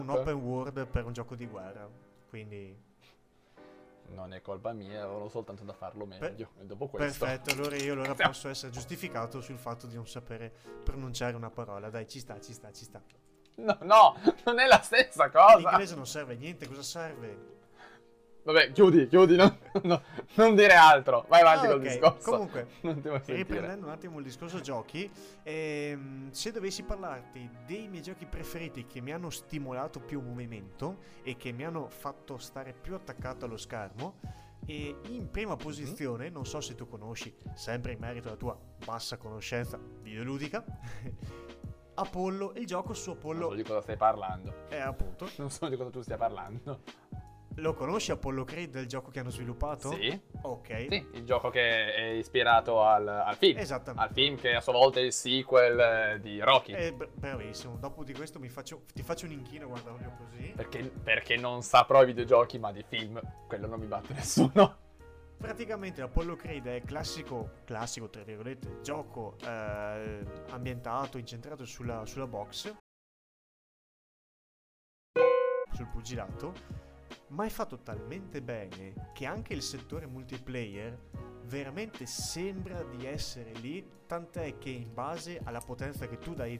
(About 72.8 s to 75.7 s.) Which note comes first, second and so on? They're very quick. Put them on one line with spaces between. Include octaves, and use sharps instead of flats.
B4 C5 F#5